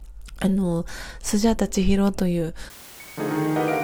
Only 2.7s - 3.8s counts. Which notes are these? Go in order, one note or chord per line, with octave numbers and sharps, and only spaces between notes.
C#7
D3 F3 A3 D#4 G#4
D#3
E4 G4 A#4 B4 D#5 F#5
D3 A#4 F5 D7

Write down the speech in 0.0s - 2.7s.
あの、スジャータ千尋という、